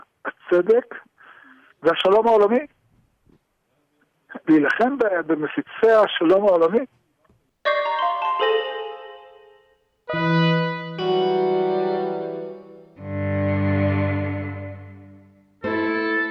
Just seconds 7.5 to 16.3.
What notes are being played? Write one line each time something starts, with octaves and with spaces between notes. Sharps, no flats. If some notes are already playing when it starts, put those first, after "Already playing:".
D5 D#5 C#6 D6 G6 C7
A#5
F5 C6
A5 C6
G#4 A4 C5 G#5 A#6 F#7
E3 B4 D#5
E3 F#3 G3 F#4
G2 D3
A3 E4 A4 C5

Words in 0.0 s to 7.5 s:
הצדק והשלום העולמי. להילחם במפיצי השלום העולמי?